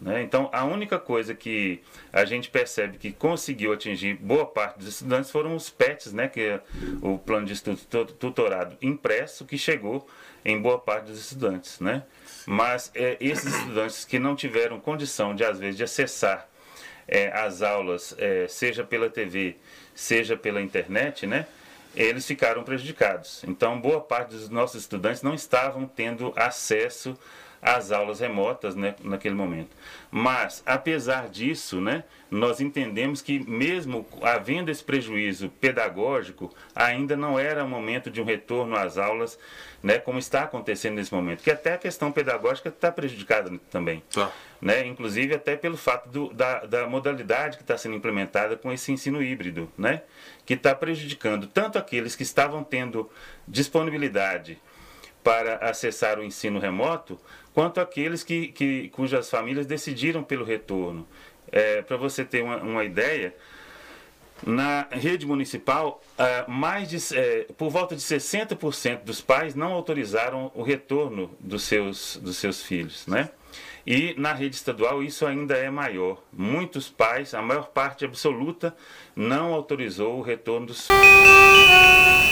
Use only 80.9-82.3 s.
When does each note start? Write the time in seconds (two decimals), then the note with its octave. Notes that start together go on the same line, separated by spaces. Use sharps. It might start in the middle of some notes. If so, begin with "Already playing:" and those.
Already playing: G4
81.03 D#7
81.25 G4 E7
81.55 F#7
81.69 F#4
81.84 D#7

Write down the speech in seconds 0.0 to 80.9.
Né? Então, a única coisa que a gente percebe que conseguiu atingir boa parte dos estudantes foram os PETs, né, que é o plano de estudo tutorado impresso, que chegou em boa parte dos estudantes. Né? Mas é, esses estudantes que não tiveram condição, de às vezes, de acessar é, as aulas, é, seja pela TV, seja pela internet, né? eles ficaram prejudicados. Então, boa parte dos nossos estudantes não estavam tendo acesso às aulas remotas né, naquele momento. Mas, apesar disso, né, nós entendemos que, mesmo havendo esse prejuízo pedagógico, ainda não era o momento de um retorno às aulas, né, como está acontecendo nesse momento. Que até a questão pedagógica está prejudicada também. Tá. Né, inclusive, até pelo fato do, da, da modalidade que está sendo implementada com esse ensino híbrido, né, que está prejudicando tanto aqueles que estavam tendo disponibilidade para acessar o ensino remoto, quanto aqueles que, que, cujas famílias decidiram pelo retorno. É, Para você ter uma, uma, ideia, na rede municipal, uh, mais de, é, por volta de 60% dos pais não autorizaram o retorno dos seus, dos seus filhos. Né? E na rede estadual isso ainda é maior. Muitos pais, a maior parte absoluta, não autorizou o retorno dos